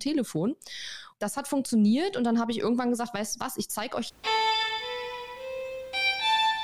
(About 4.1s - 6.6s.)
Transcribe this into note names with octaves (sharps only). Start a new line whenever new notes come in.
A4
B4
C5
G5
A5